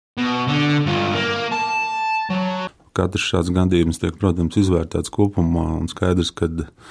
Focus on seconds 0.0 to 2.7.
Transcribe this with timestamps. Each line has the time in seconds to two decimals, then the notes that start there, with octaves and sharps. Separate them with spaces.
0.18 B2
0.48 D3
0.86 G2 F4
1.14 A#3
1.52 A5
2.30 F#3